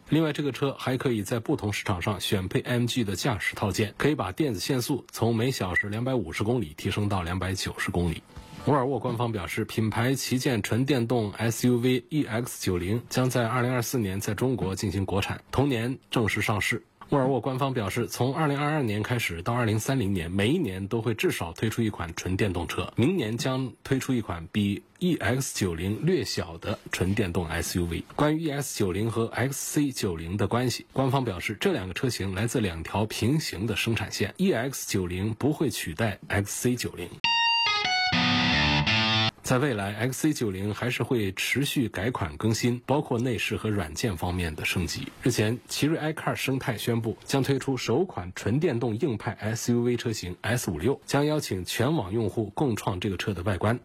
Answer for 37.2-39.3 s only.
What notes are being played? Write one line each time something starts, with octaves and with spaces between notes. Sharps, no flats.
A#5
G#4
F#5
F3 B3
D2
A2